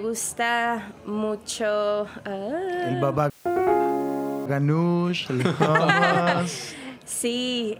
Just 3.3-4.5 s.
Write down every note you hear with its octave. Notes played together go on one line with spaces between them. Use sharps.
F4
F#4
C#3 G#3 C#4 F4 G#4